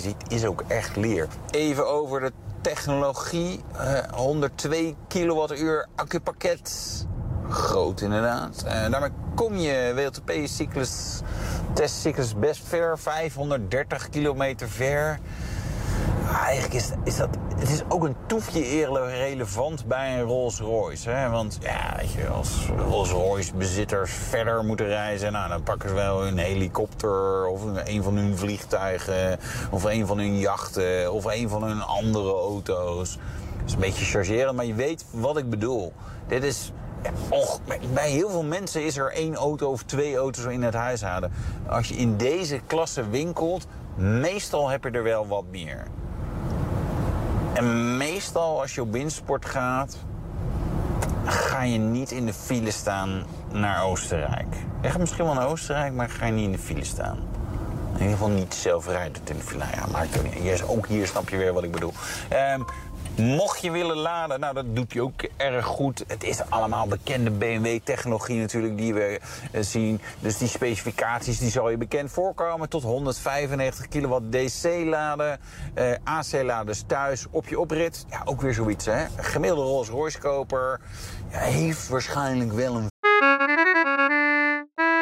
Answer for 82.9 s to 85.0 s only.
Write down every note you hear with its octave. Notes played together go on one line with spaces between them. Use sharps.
G#4
C#4
C#4
D4
E4
F#4
E4
C#4
C#4
D4
E4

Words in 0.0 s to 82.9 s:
ziet is ook echt leer. Even over de technologie. 102 eh, kilowattuur accupakket. Groot inderdaad. Uh, daarmee kom je WLTP-cyclus, testcyclus best ver. 530 kilometer ver. Eigenlijk is, is dat het is ook een toefje relevant bij een Rolls Royce. Hè? Want ja, weet je, als Rolls Royce bezitters verder moeten reizen, nou, dan pakken ze wel een helikopter of een van hun vliegtuigen of een van hun jachten of een van hun andere auto's. Dat is een beetje chargerend, maar je weet wat ik bedoel. Dit is och, bij heel veel mensen is er één auto of twee auto's in het huishouden. Als je in deze klasse winkelt, meestal heb je er wel wat meer. En meestal als je op windsport gaat, ga je niet in de file staan naar Oostenrijk. Gaat misschien wel naar Oostenrijk, maar ga je niet in de file staan. In ieder geval niet zelf rijden in de file. Ja, niet. Ook hier snap je weer wat ik bedoel. Um, Mocht je willen laden, nou dat doet hij ook erg goed. Het is allemaal bekende BMW-technologie natuurlijk die we eh, zien. Dus die specificaties die zal je bekend voorkomen. Tot 195 kilowatt DC laden. Uh, AC-laders thuis op je oprit. Ja, ook weer zoiets hè. Gemiddelde Rolls-Royce koper ja, heeft waarschijnlijk wel een